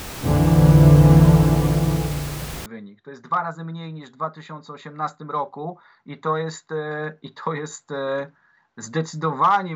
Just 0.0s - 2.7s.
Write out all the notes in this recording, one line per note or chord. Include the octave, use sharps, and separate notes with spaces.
A#1 F2 D3 E3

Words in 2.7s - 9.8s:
wynik. To jest dwa razy mniej niż w 2018 roku i to jest, e, i to jest e, zdecydowanie